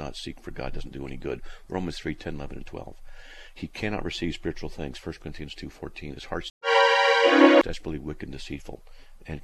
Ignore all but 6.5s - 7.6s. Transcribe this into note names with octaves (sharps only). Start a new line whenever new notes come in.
A#4 C#5 G5 A#5 B5
C#4 D#4 F4 B4 C#5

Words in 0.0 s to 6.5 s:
not seek for God, doesn't do any good. Romans 3, 10, 11, and 12. He cannot receive spiritual things, 1 Corinthians 2, 14. His heart's